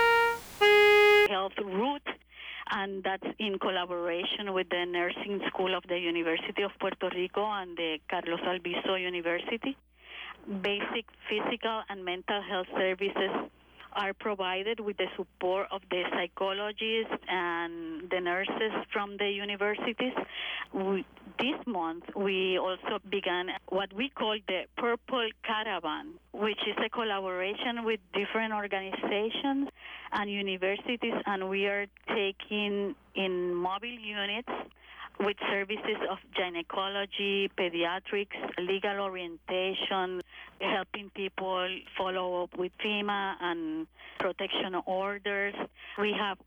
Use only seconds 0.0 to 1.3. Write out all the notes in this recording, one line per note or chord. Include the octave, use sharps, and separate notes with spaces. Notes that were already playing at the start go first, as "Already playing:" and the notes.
Already playing: A#4
G#4